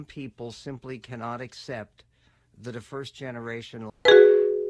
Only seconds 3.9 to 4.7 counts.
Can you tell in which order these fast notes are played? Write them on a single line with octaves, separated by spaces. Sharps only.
B4 G#4 F#4